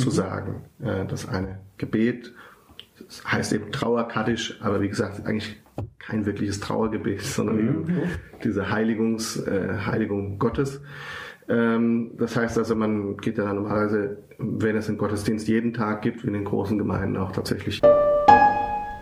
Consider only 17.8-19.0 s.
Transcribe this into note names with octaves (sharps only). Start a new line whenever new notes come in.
D5
G#5